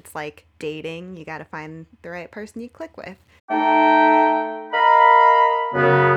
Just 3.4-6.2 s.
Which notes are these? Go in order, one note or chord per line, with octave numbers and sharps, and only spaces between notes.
A3 D#4 G5
A#4 D#5 F5 B5
F#2 C#3 B3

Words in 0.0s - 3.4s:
It's like dating; you got to find the right person you click with.